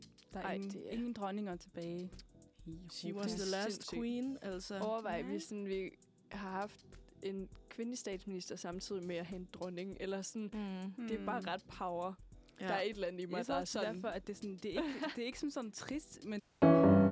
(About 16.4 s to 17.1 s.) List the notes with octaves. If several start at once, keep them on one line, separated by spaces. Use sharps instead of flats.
E3 C#4
G2